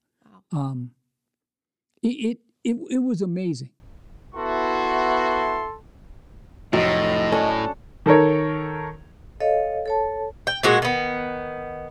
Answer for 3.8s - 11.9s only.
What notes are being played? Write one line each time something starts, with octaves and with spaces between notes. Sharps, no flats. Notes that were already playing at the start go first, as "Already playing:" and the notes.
B3 E4 F#4 A4 C6
F1 A2 F#3 D#5
C#4 D4 A4
D#3 A4 A#4 C#5
A4 C#5 D#5 F5
A4 C#5 A5
G5
A#2 G#3 F#4
D#3 B3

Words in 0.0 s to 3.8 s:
Wow. Um, it, it it it was amazing.